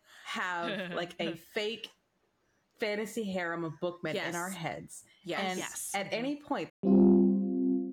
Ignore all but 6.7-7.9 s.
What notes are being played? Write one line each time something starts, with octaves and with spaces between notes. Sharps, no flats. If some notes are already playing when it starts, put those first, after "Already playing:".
G3 C4 F4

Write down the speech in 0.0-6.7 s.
have like a fake fantasy harem of bookmen Yes. in our heads. Yes. And Yes. at any point,